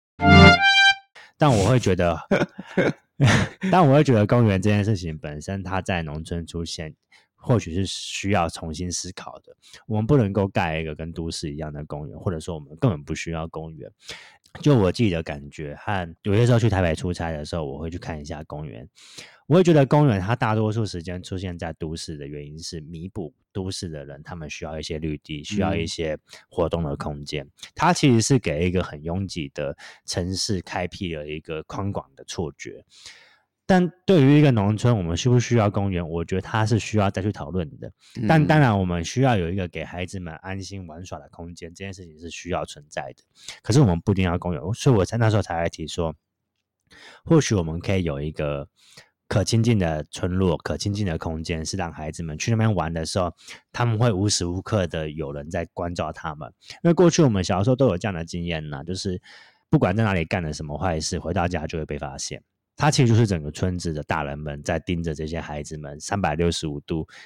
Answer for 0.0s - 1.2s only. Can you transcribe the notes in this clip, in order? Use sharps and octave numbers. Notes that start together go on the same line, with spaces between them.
F2 D3 G3 D4 F5
G5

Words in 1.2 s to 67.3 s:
但我会觉得但我会觉得公园这件事情本身，它在农村出现。或许是需要重新思考的。我们不能够盖一个跟都市一样的公园，或者说我们根本不需要公园。就我自己的感觉，和有些时候去台北出差的时候，我会去看一下公园。我会觉得公园它大多数时间出现在都市的原因是弥补都市的人，他们需要一些绿地，需要一些活动的空间。它其实是给一个很拥挤的城市开辟了一个宽广的错觉。但对于一个农村，我们需不需要公园？我觉得它是需要再去讨论的。但当然，我们需要有一个给孩子们安心玩耍的空间，这件事情是需要存在的。可是我们不一定要公园，所以我才那时候才来提说，或许我们可以有一个可亲近的村落、可亲近的空间，是让孩子们去那边玩的时候，他们会无时无刻的有人在关照他们。因为过去我们小时候都有这样的经验呢，就是不管在哪里干了什么坏事，回到家就会被发现。他其实就是整个村子的大人们在盯着这些孩子们，三百六十五度，